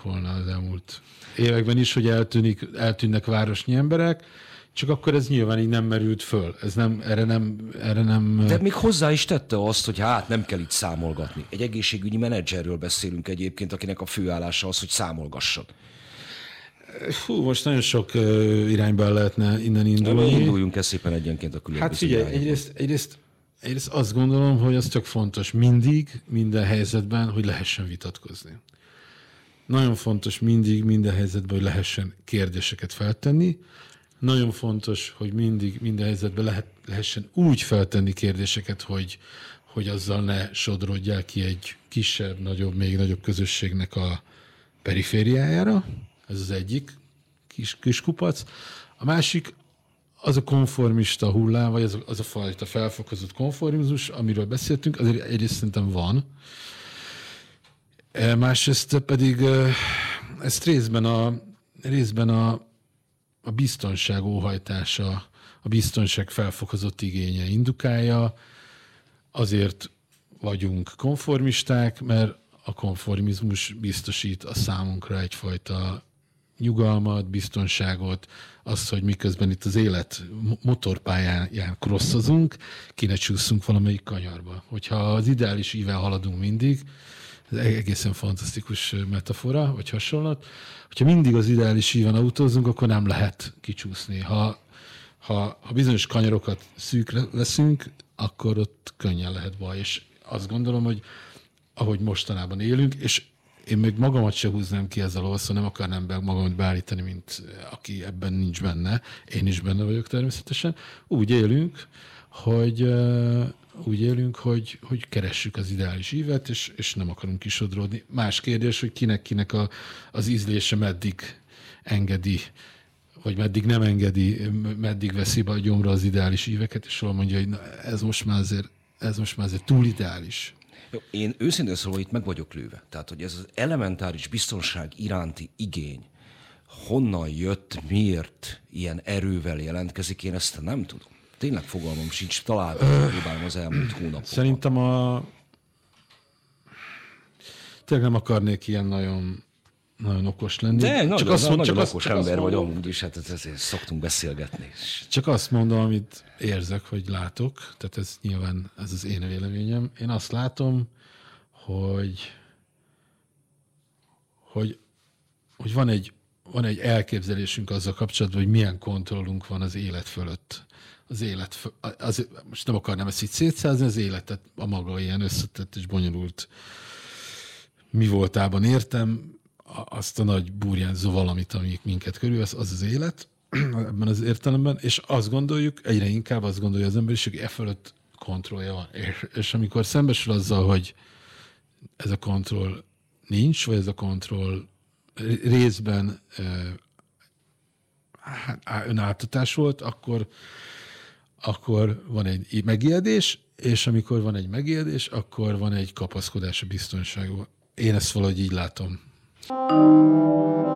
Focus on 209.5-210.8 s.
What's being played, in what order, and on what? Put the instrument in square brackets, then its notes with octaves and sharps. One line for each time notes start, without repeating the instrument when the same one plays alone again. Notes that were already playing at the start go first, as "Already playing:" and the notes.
Already playing: [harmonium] C4
[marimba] D#3 D#4 [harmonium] G3
[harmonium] E3
G3
C4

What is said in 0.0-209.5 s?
volna az elmúlt években is, hogy eltűnik, eltűnnek városnyi emberek, csak akkor ez nyilván így nem merült föl. Ez nem, erre nem, erre nem... De még hozzá is tette azt, hogy hát nem kell itt számolgatni. Egy egészségügyi menedzserről beszélünk egyébként, akinek a főállása az, hogy számolgasson. Fú, most nagyon sok uh, irányba lehetne innen indulni. Induljunk ezt szépen egyenként a különböző Hát figyelj, egyrészt, egyrészt én azt gondolom, hogy az csak fontos mindig, minden helyzetben, hogy lehessen vitatkozni. Nagyon fontos mindig, minden helyzetben, hogy lehessen kérdéseket feltenni. Nagyon fontos, hogy mindig, minden helyzetben lehet, lehessen úgy feltenni kérdéseket, hogy, hogy azzal ne sodrodják ki egy kisebb, nagyobb, még nagyobb közösségnek a perifériájára. Ez az egyik kis, kis kupac. A másik, az a konformista hullám, vagy az a, az a fajta felfokozott konformizmus, amiről beszéltünk, azért egyrészt szerintem van. E, másrészt pedig e, ezt részben a, részben a, a biztonság óhajtása, a biztonság felfokozott igénye indukálja, azért vagyunk konformisták, mert a konformizmus biztosít a számunkra egyfajta nyugalmat, biztonságot, azt, hogy miközben itt az élet motorpályán crosszozunk, ki csúszunk valamelyik kanyarba. Hogyha az ideális ível haladunk mindig, ez egészen fantasztikus metafora, vagy hasonlat, hogyha mindig az ideális íven autózunk, akkor nem lehet kicsúszni. Ha, ha, ha bizonyos kanyarokat szűkre leszünk, akkor ott könnyen lehet baj. És azt gondolom, hogy ahogy mostanában élünk, és én még magamat se húznám ki ezzel a nem akarnám be magamat beállítani, mint aki ebben nincs benne. Én is benne vagyok természetesen. Úgy élünk, hogy úgy élünk, hogy, hogy keressük az ideális ívet, és, és nem akarunk kisodródni. Más kérdés, hogy kinek-kinek az ízlése meddig engedi vagy meddig nem engedi, meddig veszi be a gyomra az ideális íveket, és hol mondja, hogy na, ez most már azért, ez most már azért túl ideális. Jó, én őszintén szólva itt meg vagyok lőve. Tehát, hogy ez az elementáris biztonság iránti igény honnan jött, miért ilyen erővel jelentkezik, én ezt nem tudom. Tényleg fogalmam sincs, találtam, próbálom az elmúlt hónapokban. Szerintem a... Tényleg nem akarnék ilyen nagyon nagyon okos lenni. De csak nagyon, azt, nagyon csak okos azt, ember vagy amúgy is, hát ezért szoktunk beszélgetni. Csak azt mondom, amit érzek, hogy látok, tehát ez nyilván ez az én véleményem. Én azt látom, hogy, hogy, hogy van, egy, van egy elképzelésünk azzal kapcsolatban, hogy milyen kontrollunk van az élet fölött. Az élet, az, most nem akarnám ezt így szétszázni, az életet a maga ilyen összetett és bonyolult mi voltában értem, azt a nagy burjánzó valamit, ami minket körülvesz, az az élet, ebben az értelemben, és azt gondoljuk, egyre inkább azt gondolja az emberiség, hogy e fölött kontrollja van. És, és amikor szembesül azzal, hogy ez a kontroll nincs, vagy ez a kontroll részben hát, önáltatás volt, akkor, akkor van egy megijedés, és amikor van egy megijedés, akkor van egy kapaszkodás a biztonságban. Én ezt valahogy így látom